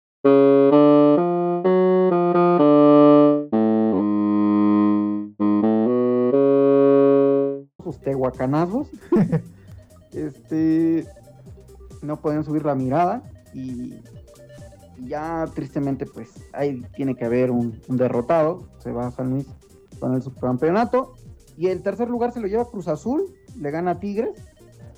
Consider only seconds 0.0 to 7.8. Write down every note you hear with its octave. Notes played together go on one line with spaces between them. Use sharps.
C#3
D3
F3
F#3
F3
F3
D3
A2
F#2
G#2
G#2
A2
B2
C#3